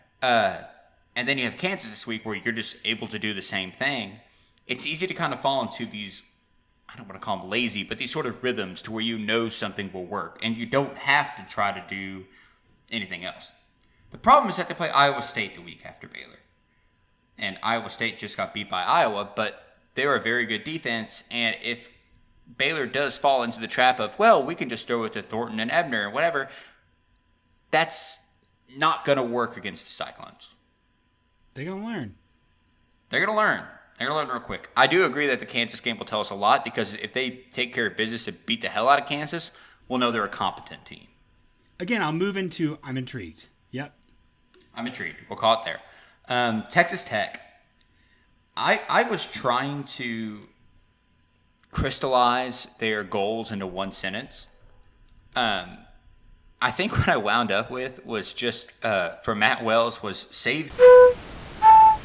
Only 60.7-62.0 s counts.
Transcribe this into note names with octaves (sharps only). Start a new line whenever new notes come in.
B4
A5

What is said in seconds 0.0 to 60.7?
Uh, and then you have Kansas this week where you're just able to do the same thing. It's easy to kind of fall into these, I don't want to call them lazy, but these sort of rhythms to where you know something will work and you don't have to try to do anything else. The problem is that they play Iowa State the week after Baylor. And Iowa State just got beat by Iowa, but they're a very good defense. And if Baylor does fall into the trap of, well, we can just throw it to Thornton and Ebner and whatever, that's not going to work against the Cyclones. They're going to learn. They're going to learn. They're going to learn real quick. I do agree that the Kansas game will tell us a lot because if they take care of business and beat the hell out of Kansas, we'll know they're a competent team. Again, I'll move into I'm intrigued. Yep. I'm intrigued. We'll call it there. Um, Texas Tech. I I was trying to crystallize their goals into one sentence. Um, I think what I wound up with was just uh, for Matt Wells was save